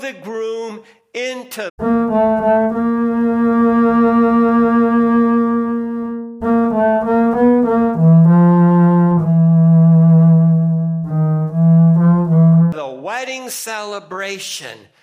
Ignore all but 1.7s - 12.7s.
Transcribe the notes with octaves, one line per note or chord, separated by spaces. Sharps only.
A#3
A3
A3
A#3
A#3
A3
A#3
B3
A#3
E3
F3
E3
D#3
E3
F3
E3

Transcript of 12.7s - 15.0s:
the wedding celebration